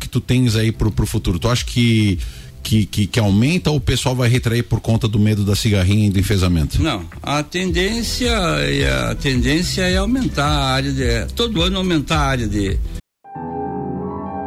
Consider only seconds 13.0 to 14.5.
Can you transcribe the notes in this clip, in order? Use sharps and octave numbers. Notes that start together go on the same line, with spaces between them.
G5
E2 A5
C#3 G5
F#3
E2
F#2
C#6
F#2 B5
A5
G5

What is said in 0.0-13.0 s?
que tu tens aí pro, pro futuro? Tu acha que que, que, que, aumenta ou o pessoal vai retrair por conta do medo da cigarrinha e do enfesamento? Não, a tendência, a tendência é aumentar a área de. todo ano aumentar a área de,